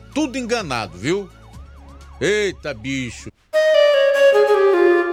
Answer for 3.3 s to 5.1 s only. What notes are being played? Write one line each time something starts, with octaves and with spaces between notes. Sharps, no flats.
D#5
D5
C#5
C#5
G#4
G#4
G4
F4